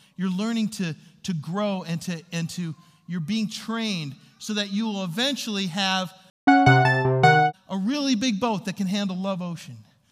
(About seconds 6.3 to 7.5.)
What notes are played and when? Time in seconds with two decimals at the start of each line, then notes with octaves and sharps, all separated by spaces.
6.47 C#4 F#5 F#6
6.66 C3 F#5 F#6
6.85 C3 A5 A6
7.05 C3
7.23 D#3 F#5 F#6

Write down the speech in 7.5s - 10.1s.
a really big boat that can handle Love Ocean